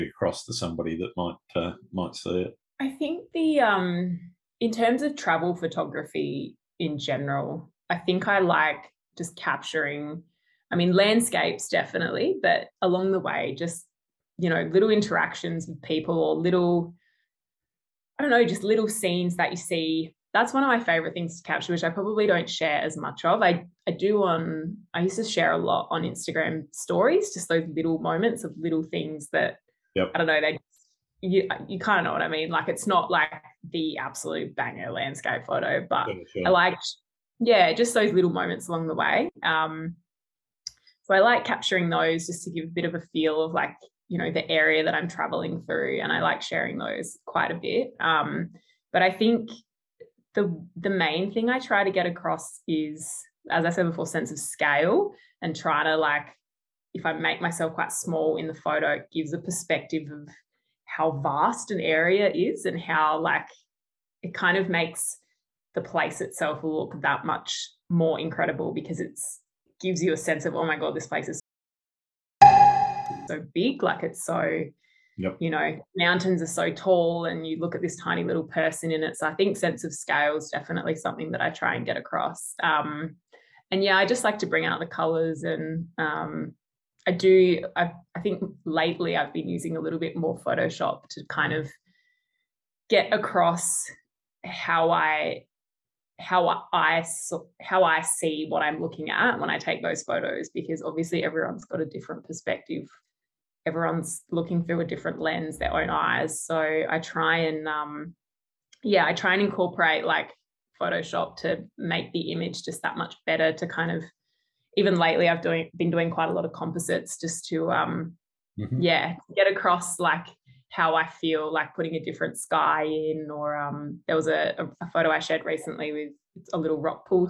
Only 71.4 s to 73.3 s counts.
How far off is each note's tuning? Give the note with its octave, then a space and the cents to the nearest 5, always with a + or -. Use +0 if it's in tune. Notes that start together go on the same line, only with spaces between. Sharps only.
G#5 -25